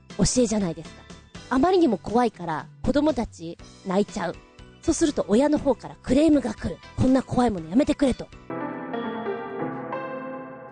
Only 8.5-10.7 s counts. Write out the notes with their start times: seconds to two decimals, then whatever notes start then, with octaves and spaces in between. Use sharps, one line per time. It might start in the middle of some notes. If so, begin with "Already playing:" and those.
Already playing: F1 E2 C3 E3 E4
8.60 D4
8.93 A#3
9.04 A3
9.15 A3
9.26 G4
9.59 D2 C3 E3
9.92 C5